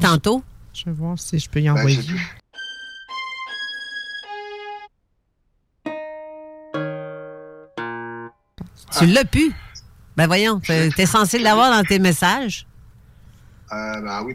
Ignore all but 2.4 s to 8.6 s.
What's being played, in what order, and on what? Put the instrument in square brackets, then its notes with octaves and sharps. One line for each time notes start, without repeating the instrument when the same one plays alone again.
[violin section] G6
C6
G#6
G#4
[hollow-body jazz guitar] D#4
[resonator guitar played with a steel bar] D#3 [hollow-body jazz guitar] C#5
[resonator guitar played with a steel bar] A#2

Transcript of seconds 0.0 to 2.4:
tantôt. Je vais voir si je peux y Ben, envoyer.